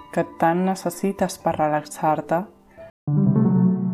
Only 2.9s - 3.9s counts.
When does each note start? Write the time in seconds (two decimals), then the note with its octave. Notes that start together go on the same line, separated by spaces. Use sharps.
3.08 D3
3.17 G3
3.26 C3
3.36 A3
3.45 F#3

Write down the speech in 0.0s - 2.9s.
que tant necessites per relaxar-te